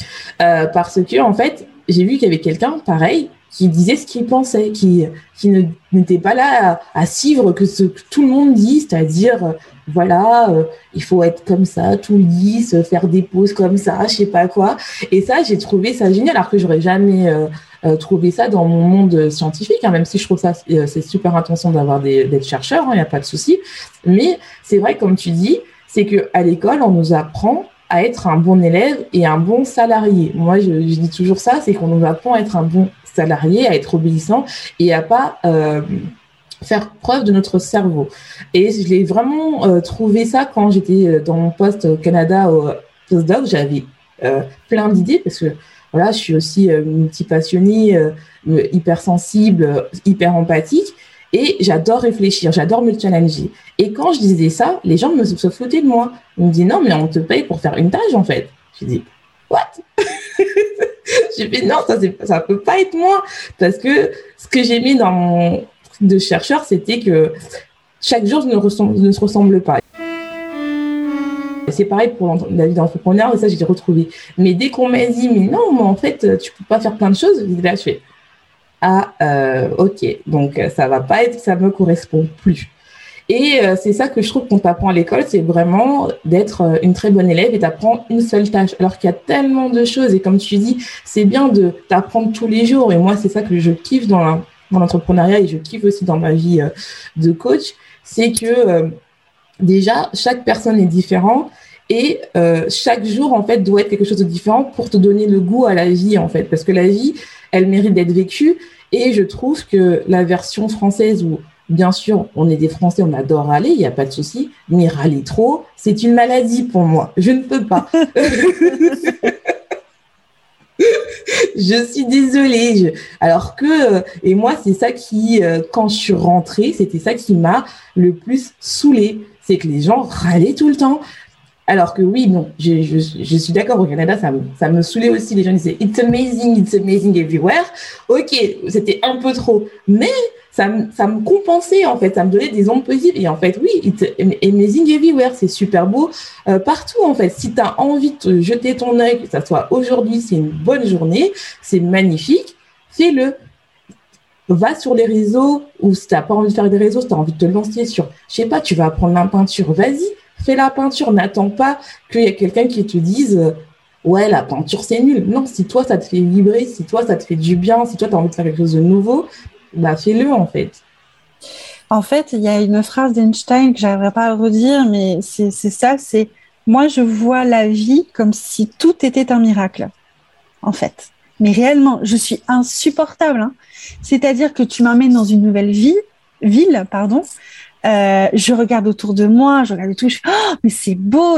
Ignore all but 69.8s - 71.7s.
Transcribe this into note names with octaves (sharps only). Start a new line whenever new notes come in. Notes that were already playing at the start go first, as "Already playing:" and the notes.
E4
D4
C#4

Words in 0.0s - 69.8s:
euh, parce que en fait, j'ai vu qu'il y avait quelqu'un pareil qui disait ce qu'il pensait, qui, qui n'était pas là à, à, suivre que ce que tout le monde dit, c'est-à-dire voilà, euh, il faut être comme ça, tout lisse, faire des pauses comme ça, je sais pas quoi. Et ça, j'ai trouvé ça génial, alors que j'aurais jamais euh, euh trouvé ça dans mon monde scientifique, hein, même si je trouve ça euh, c'est super intention d'avoir d'être chercheur, il hein, n'y a pas de souci. Mais c'est vrai, comme tu dis, c'est que à l'école, on nous apprend à être un bon élève et un bon salarié. Moi, je, je dis toujours ça, c'est qu'on nous apprend à être un bon salarié, à être obéissant et à pas euh, faire preuve de notre cerveau. Et je l'ai vraiment euh, trouvé ça quand j'étais euh, dans mon poste au Canada au postdoc. J'avais plein d'idées parce que voilà, je suis aussi multi-passionnée, hypersensible, hyper empathique. Et j'adore réfléchir, j'adore me challenger. Et quand je disais ça, les gens me se foutaient de moi. Ils me disaient non, mais on te paye pour faire une tâche en fait. Je dis what? J'ai dit non, ça ça peut pas être moi parce que ce que j'ai mis dans mon de chercheur, c'était que chaque jour ne, ressemble, ne se ressemble pas.